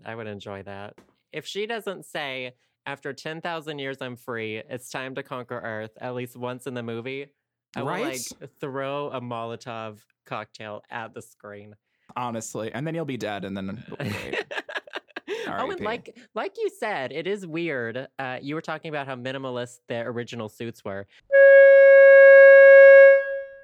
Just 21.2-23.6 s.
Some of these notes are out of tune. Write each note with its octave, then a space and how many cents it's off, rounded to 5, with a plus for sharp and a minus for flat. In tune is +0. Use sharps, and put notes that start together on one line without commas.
C#5 -20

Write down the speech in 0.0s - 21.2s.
I would enjoy that. If she doesn't say, after 10,000 years, I'm free, it's time to conquer Earth, at least once in the movie, I will like throw a Molotov cocktail at the screen. Honestly, and then you'll be dead, and then oh, and like like you said, it is weird. Uh, you were talking about how minimalist the original suits were.